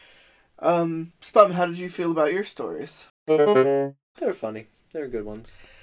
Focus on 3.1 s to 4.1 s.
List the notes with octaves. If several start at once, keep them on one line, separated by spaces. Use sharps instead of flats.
D#3
D3
G#3
C3
C#3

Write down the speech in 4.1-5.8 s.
They're funny. They're good ones.